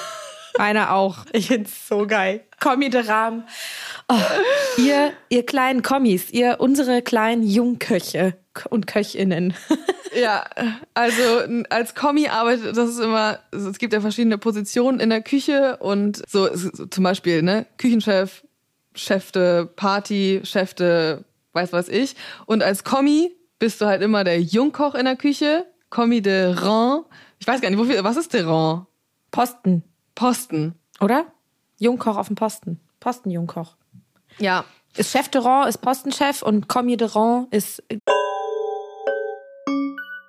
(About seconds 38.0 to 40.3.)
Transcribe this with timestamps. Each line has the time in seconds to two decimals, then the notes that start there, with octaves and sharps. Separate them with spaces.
38.07 G#4 A4 C#5 D5 G5 B5
39.07 C#5
39.67 C#4 D6
39.98 F#6